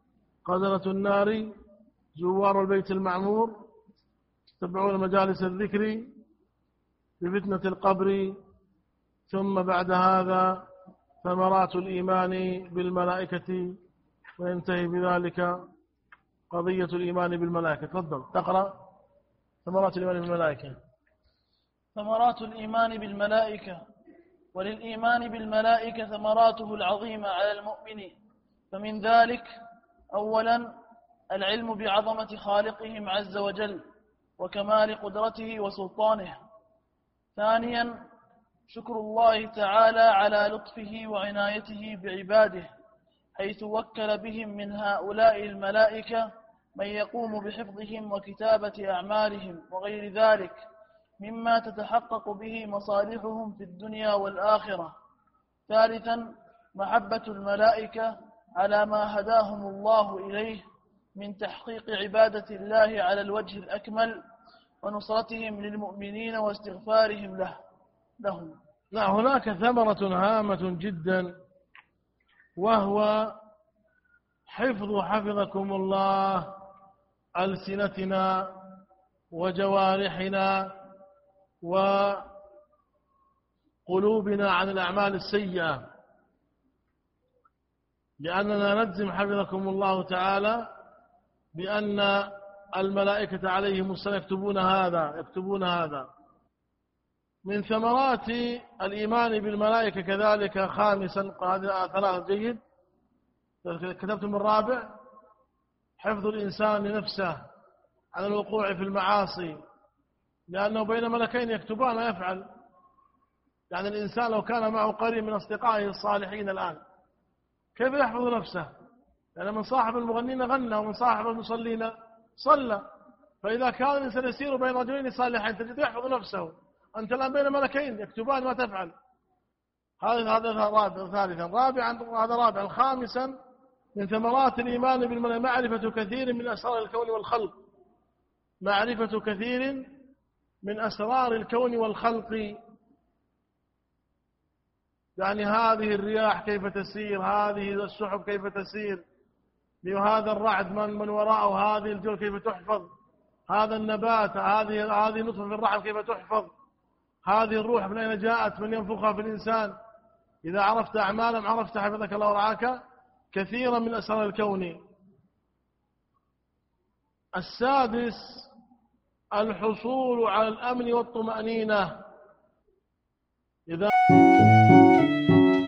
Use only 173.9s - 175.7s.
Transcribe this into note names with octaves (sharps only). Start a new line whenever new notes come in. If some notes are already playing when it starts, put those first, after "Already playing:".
Already playing: F#5
F#3 C#4 E4
A2
F#3 C#4 E4
D3 E5
F#3 C#4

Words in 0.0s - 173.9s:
قدرة النار زوار البيت المعمور تبعون مجالس الذكر بفتنة القبر. ثم بعد هذا ثمرات الإيمان بالملائكة وينتهي بذلك قضية الإيمان بالملائكة. تفضل تقرأ. ثمرات الإيمان بالملائكة. ثمرات الإيمان بالملائكة. وللإيمان بالملائكة ثمراته العظيمة على المؤمن فمن ذلك أولا العلم بعظمة خالقهم عز وجل وكمال قدرته وسلطانه. ثانيا شكر الله تعالى على لطفه وعنايته بعباده حيث وكل بهم من هؤلاء الملائكة من يقوم بحفظهم وكتابة أعمالهم وغير ذلك. مما تتحقق به مصالحهم في الدنيا والآخرة. ثالثا محبة الملائكة على ما هداهم الله إليه من تحقيق عبادة الله على الوجه الأكمل ونصرتهم للمؤمنين واستغفارهم له لهم. لا هناك ثمرة هامة جدا وهو حفظ حفظكم الله ألسنتنا وجوارحنا وقلوبنا عن الأعمال السيئة. لأننا نجزم حفظكم الله تعالى بأن الملائكة عليهم السلام يكتبون هذا يكتبون هذا. من ثمرات الإيمان بالملائكة كذلك خامسا هذه ثلاثة جيد كتبتم الرابع حفظ الإنسان لنفسه عن الوقوع في المعاصي. لأنه بين ملكين يكتبان ما يفعل يعني الإنسان لو كان معه قريب من أصدقائه الصالحين الآن كيف يحفظ نفسه؟ يعني من صاحب المغنين غنى ومن صاحب المصلين صلى. فإذا كان الإنسان يسير بين رجلين صالحين تجد يحفظ نفسه. أنت الآن بين ملكين يكتبان ما تفعل هذا هذا ثالثا. رابعا هذا رابعا. خامسا من ثمرات الإيمان بالملائكة معرفة كثير من أسرار الكون والخلق. معرفة كثير من أسرار الكون والخلق. يعني هذه الرياح كيف تسير هذه السحب كيف تسير هذا الرعد من من وراءه هذه الجو كيف تحفظ هذا النبات هذه هذه نطفة في الرحم كيف تحفظ هذه الروح من أين جاءت؟ من ينفخها في الإنسان. إذا عرفت أعمالهم عرفت حفظك الله ورعاك كثيرا من أسرار الكون. السادس الحصول على الأمن والطمأنينة. إذا